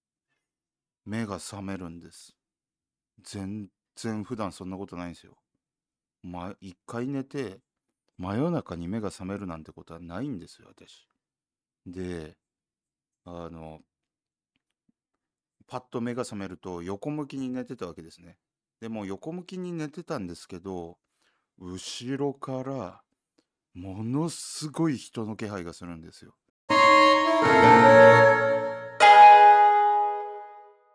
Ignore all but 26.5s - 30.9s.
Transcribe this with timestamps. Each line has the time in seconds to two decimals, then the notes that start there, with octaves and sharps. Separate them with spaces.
26.70 D#4 C#5 A#5 C6
27.25 E4
27.42 F2 C#3 A4 A#4
27.62 A#2 F3 D4
27.83 C#5
29.00 G#4 B4 D#5